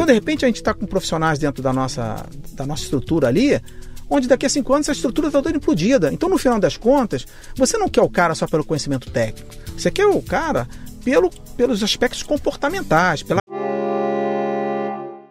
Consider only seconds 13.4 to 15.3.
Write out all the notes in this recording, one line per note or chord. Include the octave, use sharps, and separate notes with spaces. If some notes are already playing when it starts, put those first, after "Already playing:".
C#3 G#3 F4 G4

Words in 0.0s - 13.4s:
de repente, a gente está com profissionais dentro da nossa, da nossa estrutura ali, onde daqui a cinco anos a estrutura está toda implodida. Então, no final das contas, você não quer o cara só pelo conhecimento técnico. Você quer o cara pelo, pelos aspectos comportamentais, pela